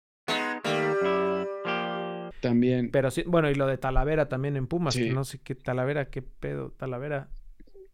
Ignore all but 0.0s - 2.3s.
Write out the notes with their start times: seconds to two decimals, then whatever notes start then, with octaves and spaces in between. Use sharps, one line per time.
0.28 G#3 B3 D#4
0.64 D#3 G3 A3 A#3
1.01 F#2 E4
1.65 F3 A#3 G4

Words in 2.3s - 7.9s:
También. Pero sí, bueno, y lo de Talavera también en Pumas, Sí. que no sé qué Talavera, qué pedo, Talavera.